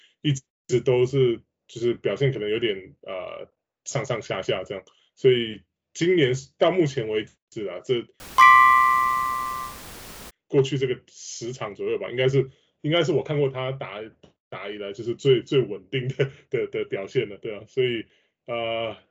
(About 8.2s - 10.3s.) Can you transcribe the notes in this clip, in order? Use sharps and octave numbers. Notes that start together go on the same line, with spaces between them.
C6 D6 B6 D7